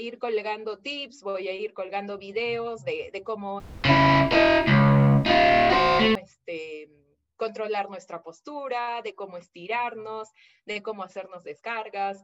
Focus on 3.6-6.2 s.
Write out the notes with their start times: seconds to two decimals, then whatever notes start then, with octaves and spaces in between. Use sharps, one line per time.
3.85 C#3 E4
4.32 E4 D#5
4.67 C#2
5.26 D#4 F4
5.70 F#4 C5
5.99 A3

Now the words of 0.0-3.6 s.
ir colgando tips, voy a ir colgando videos de, de cómo